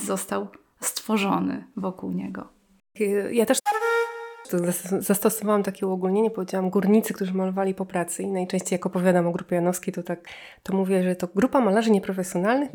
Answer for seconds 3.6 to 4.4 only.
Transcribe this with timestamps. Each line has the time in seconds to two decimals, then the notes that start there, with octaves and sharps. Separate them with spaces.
3.66 G#5
3.73 A4
3.80 A#4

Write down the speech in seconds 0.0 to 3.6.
został stworzony wokół niego. Ja też